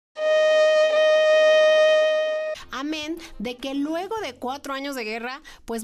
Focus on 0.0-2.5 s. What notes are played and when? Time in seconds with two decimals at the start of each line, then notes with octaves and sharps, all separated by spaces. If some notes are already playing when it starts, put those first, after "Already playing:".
0.19 D#5
0.94 D#5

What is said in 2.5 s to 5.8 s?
amén de que luego de cuatro años de guerra, pues